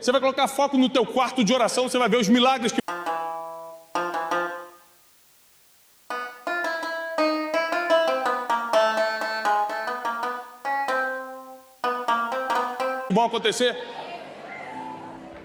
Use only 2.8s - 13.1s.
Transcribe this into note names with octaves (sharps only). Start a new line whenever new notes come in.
F3
E3
F3
E3
F3
B3
F4
E4
E4
D#4
E4
F4
E4
C4
B3
A#3
A3
A3
A3
G#3
A3
B3
A#3
B3
C#4
C4
B3
A#3
C4
A#3
B3
C4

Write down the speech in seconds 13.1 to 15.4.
vão acontecer.